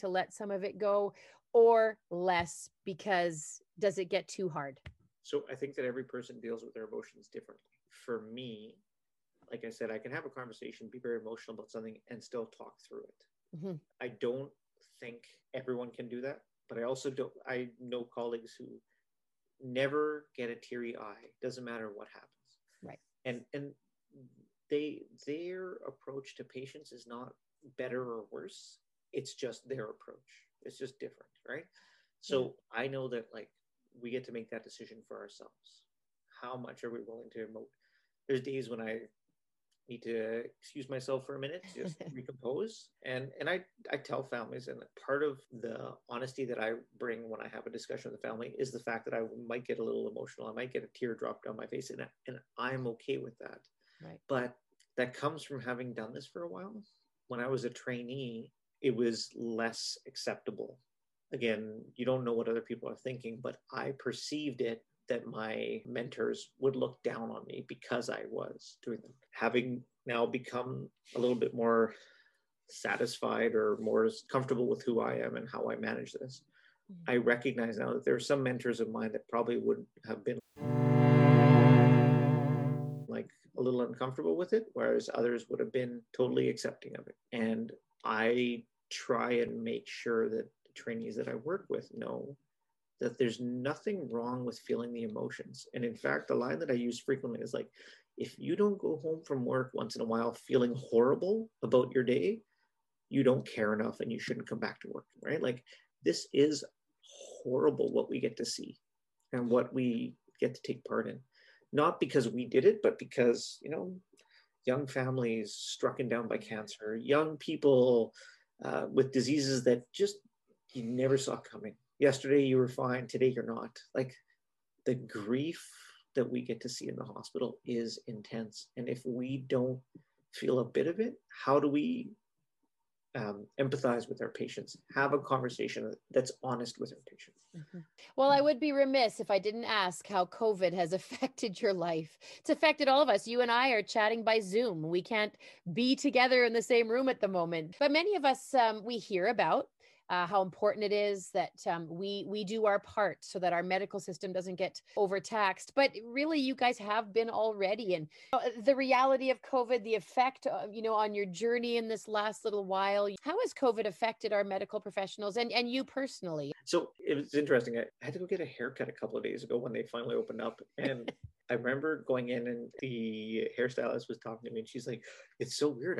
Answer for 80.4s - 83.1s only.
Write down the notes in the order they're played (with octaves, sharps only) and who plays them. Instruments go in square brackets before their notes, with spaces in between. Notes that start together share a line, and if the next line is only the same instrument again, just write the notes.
[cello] B2 D3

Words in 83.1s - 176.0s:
like a little uncomfortable with it, whereas others would have been totally accepting of it. And I try and make sure that the trainees that I work with know that there's nothing wrong with feeling the emotions. And in fact, the line that I use frequently is like, if you don't go home from work once in a while feeling horrible about your day, you don't care enough and you shouldn't come back to work, right? Like, this is horrible what we get to see and what we get to take part in. Not because we did it, but because, you know, young families struck and down by cancer, young people uh, with diseases that just you never saw coming. Yesterday you were fine, today you're not. Like the grief that we get to see in the hospital is intense. And if we don't feel a bit of it, how do we um, empathize with our patients, have a conversation that's honest with our patients. Mm-hmm. Well, I would be remiss if I didn't ask how COVID has affected your life. It's affected all of us. You and I are chatting by Zoom. We can't be together in the same room at the moment, but many of us um, we hear about uh, how important it is that um, we we do our part so that our medical system doesn't get overtaxed. But really, you guys have been already, and uh, the reality of COVID, the effect, of, you know, on your journey in this last little while. How has COVID affected our medical professionals and and you personally? So it was interesting. I had to go get a haircut a couple of days ago when they finally opened up, and. I remember going in and the hairstylist was talking to me and she's like, It's so weird.